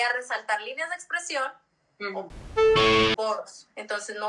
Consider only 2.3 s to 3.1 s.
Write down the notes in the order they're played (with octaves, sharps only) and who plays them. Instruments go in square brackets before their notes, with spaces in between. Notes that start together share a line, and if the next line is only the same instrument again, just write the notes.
[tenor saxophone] A4
[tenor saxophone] A2 [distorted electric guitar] A4 C#5 [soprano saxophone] C#6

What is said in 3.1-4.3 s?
poros. Entonces no